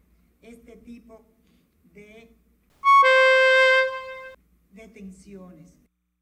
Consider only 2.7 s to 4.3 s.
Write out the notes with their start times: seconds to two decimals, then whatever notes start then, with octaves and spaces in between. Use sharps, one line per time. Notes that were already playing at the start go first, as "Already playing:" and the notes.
2.85 C#6
3.03 C5